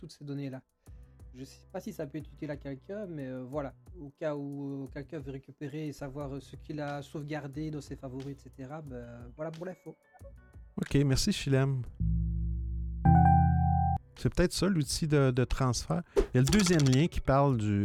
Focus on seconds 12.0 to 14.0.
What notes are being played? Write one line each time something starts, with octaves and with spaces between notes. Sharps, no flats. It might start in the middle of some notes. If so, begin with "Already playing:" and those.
Already playing: B1 A2 E3
E2 C3 E3 G5
F#5
G5